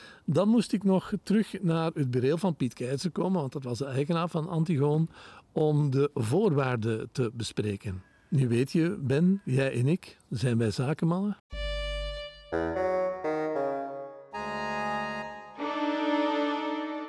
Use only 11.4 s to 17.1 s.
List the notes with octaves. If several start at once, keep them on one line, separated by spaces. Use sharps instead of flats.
G1 D5
E2
F#3
D#3
C#3
D2 G#3 G#4 G#5 A#5
D4 D#4 A4 D5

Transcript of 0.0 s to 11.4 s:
Dan moest ik nog terug naar het bureau van Piet Keizer komen, want dat was de eigenaar van Antigoon, om de voorwaarden te bespreken. Nu weet je, Ben, jij en ik, zijn wij zakenmannen.